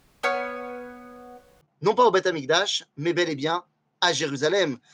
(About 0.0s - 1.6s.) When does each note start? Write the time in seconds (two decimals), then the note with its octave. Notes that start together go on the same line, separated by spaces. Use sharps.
0.23 B3 C#5 F6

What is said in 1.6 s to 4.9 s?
non pas au Beth Amikdash, mais bel et bien à Jérusalem.